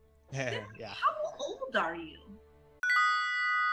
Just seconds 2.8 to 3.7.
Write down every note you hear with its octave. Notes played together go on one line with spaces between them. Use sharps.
F#6
B6
D#6